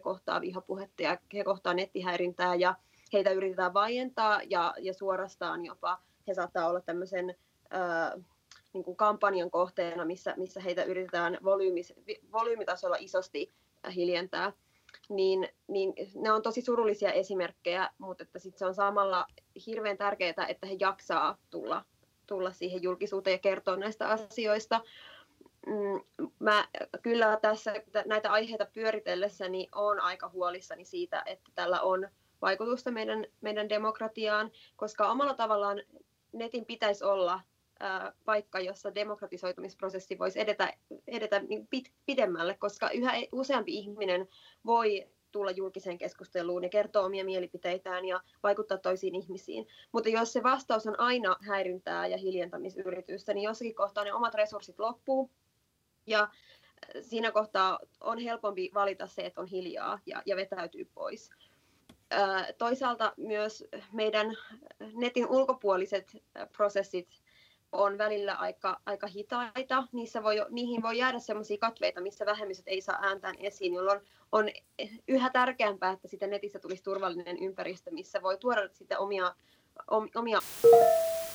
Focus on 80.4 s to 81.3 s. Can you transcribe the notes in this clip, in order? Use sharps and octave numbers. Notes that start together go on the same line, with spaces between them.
A#4
F5
E5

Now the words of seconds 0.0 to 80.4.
kohtaa vihapuhetta ja he kohtaa nettihäirintää ja heitä yritetään vaientaa ja, ja suorastaan jopa he saattaa olla tämmöisen ää, niin kuin kampanjan kohteena, missä, missä heitä yritetään volyymis, volyymitasolla isosti hiljentää niin, niin ne on tosi surullisia esimerkkejä, mutta että sit se on samalla hirveän tärkeää, että he jaksaa tulla, tulla siihen julkisuuteen ja kertoa näistä asioista. Mm, mä kyllä tässä näitä aiheita pyöritellessäni on aika huolissani siitä, että tällä on vaikutusta meidän, meidän demokratiaan, koska omalla tavallaan netin pitäisi olla paikka, jossa demokratisoitumisprosessi voisi edetä, edetä niin pit, pidemmälle, koska yhä e-, useampi ihminen voi tulla julkiseen keskusteluun ja kertoa omia mielipiteitään ja vaikuttaa toisiin ihmisiin. Mutta jos se vastaus on aina häirintää ja hiljentämisyritystä, niin jossakin kohtaa ne omat resurssit loppuu ja siinä kohtaa on helpompi valita se, että on hiljaa ja, ja vetäytyy pois. Toisaalta myös meidän netin ulkopuoliset prosessit on välillä aika, aika hitaita. Niissä voi, niihin voi jäädä sellaisia katveita, missä vähemmistöt ei saa ääntään esiin, jolloin on yhä tärkeämpää, että sitä netissä tulisi turvallinen ympäristö, missä voi tuoda sitä omia, omia